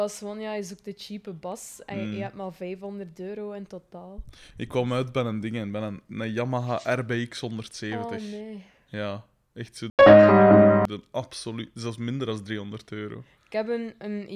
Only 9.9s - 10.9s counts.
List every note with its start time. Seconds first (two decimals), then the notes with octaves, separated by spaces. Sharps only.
9.99 C#5
10.06 G#2 D#5
10.29 G3
10.50 G#2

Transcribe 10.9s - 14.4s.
de absoluut... Zelfs minder dan 300 euro. Ik heb een, een